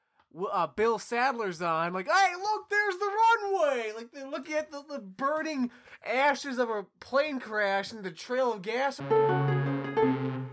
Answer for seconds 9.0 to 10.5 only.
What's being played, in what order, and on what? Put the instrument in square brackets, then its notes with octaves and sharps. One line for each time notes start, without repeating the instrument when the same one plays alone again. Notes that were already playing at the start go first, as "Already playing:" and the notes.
Already playing: [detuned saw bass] C#3
[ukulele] A4
F#4
G#4
C5
G#4
A4
[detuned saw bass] C3 [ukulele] G#4